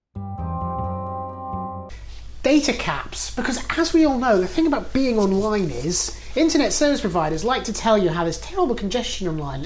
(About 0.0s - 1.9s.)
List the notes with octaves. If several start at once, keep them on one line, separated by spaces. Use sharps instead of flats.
G2 G3
E2 C4 D#4 G4
F2 G3
G2
F#2 C4 D#4 G4
G3
C4 D#4 G4
F#2 G3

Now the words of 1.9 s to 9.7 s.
Data caps. Because as we all know, the thing about being online is internet service providers like to tell you how there's terrible congestion online.